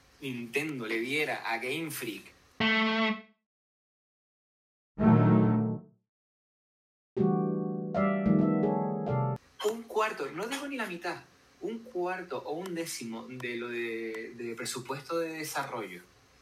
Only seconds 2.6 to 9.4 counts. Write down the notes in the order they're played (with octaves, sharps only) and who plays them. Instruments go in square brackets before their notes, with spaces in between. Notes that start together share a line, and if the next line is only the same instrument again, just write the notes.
[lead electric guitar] A3
[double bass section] A#2 D3 D#3 F#3 A3
[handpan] D3 E3 G3 A3 F#4 G4
G3 D5 E5 F5
D#3 F3 G3 A3
B3 E5
G#4 A4 C#5
C3 A4 D5 F5